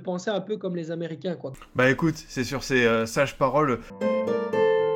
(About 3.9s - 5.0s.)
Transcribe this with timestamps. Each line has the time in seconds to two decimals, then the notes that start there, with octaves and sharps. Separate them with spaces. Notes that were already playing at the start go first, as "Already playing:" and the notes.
Already playing: G2
4.01 A3 C5 D#5
4.27 G2 A#4 D5
4.52 D#3 A4 C5
4.79 D#3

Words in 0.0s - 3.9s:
penser un peu comme les Américains, quoi. Bah écoute, c'est sur ces sages paroles